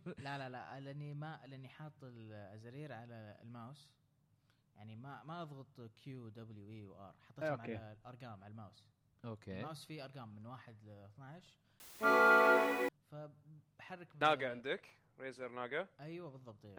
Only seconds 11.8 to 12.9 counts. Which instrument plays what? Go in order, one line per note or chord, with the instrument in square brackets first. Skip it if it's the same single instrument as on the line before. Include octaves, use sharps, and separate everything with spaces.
[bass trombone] A3 [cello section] C#4 F#4 B4 [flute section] D6 F6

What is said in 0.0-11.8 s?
لا لا لا لأني ما لأني حاط الازارير على الماوس. يعني ما ما أضغط Q W E و R حطيتهم. على الأرقام على الماوس. okay. ال mouse فيه أرقام من 1 ل 12